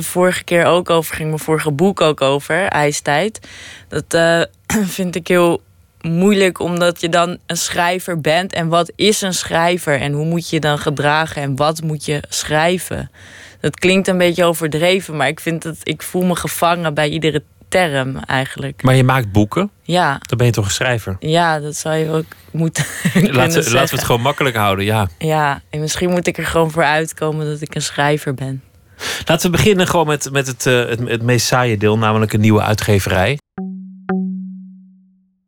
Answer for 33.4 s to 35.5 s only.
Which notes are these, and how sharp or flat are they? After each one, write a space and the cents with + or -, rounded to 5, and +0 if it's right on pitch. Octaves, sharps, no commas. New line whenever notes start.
F#3 +35
F#3 +25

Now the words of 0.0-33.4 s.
vorige keer ook over, ging mijn vorige boek ook over, IJstijd. Dat uh, vind ik heel moeilijk omdat je dan een schrijver bent. En wat is een schrijver? En hoe moet je dan gedragen? En wat moet je schrijven? Dat klinkt een beetje overdreven, maar ik vind dat ik voel me gevangen bij iedere term eigenlijk. Maar je maakt boeken? Ja. Dan ben je toch een schrijver? Ja, dat zou je ook moeten laten, laten we het gewoon makkelijk houden, ja. Ja, en misschien moet ik er gewoon voor uitkomen dat ik een schrijver ben. Laten we beginnen gewoon met, met het, uh, het, het, meest saaie deel, namelijk een nieuwe uitgeverij.